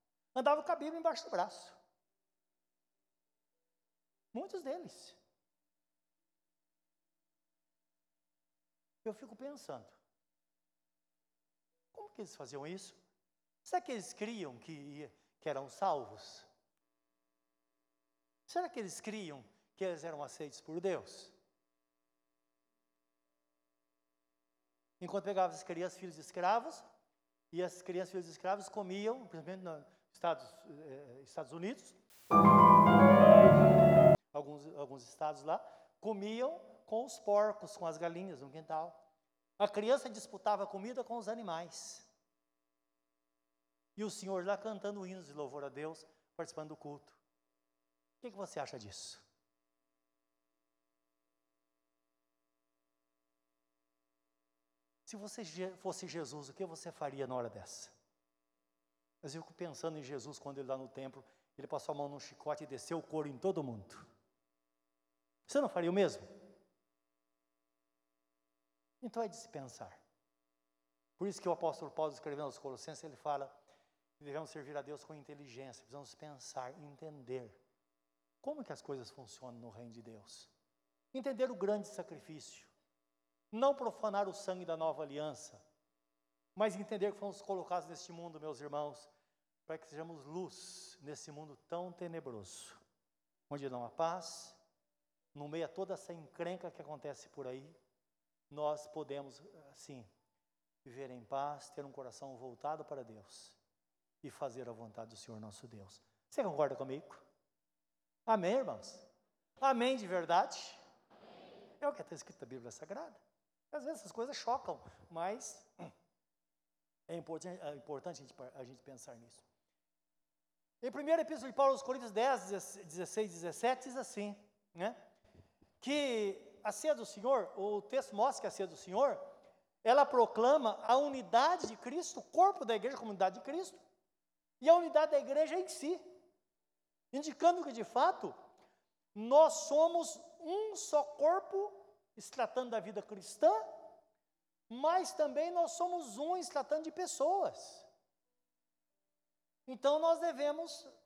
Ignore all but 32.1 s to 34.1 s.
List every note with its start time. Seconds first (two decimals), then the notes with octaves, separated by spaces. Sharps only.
32.30 G#2 E3 G3 D6
32.45 C6
32.58 B5
32.86 G#2 E3 G3 F5
32.99 C#5
33.10 D5
33.20 D#5
33.31 E5
33.41 D2 D3 F#3 F5
33.60 E5
33.78 E5
33.92 E5
33.96 D3 D#5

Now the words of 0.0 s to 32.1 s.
andavam com a Bíblia embaixo do braço. Muitos deles. Eu fico pensando, como que eles faziam isso? Será que eles criam que, que eram salvos? Será que eles criam que eles eram aceitos por Deus? Enquanto pegavam as crianças, filhos de escravos, e as crianças, filhos de escravos, comiam, principalmente nos Estados, eh, Estados Unidos,